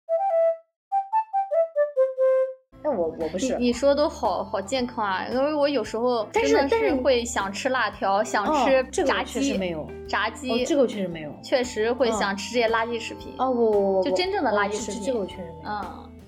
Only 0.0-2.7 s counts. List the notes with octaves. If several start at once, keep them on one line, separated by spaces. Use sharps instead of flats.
E5
G5
E5
G5
A5
G5
D5
E5
D5
C5
C5